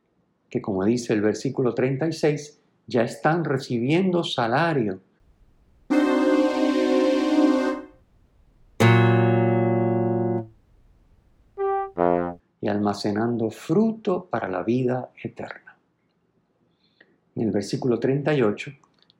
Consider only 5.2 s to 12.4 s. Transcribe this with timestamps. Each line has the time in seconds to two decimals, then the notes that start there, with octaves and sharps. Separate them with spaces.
5.90 C4 D4 D#4 F#4 C5
8.80 A#2 F#3
11.58 G4
11.97 F2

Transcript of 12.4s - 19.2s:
y almacenando fruto para la vida eterna. En el versículo 38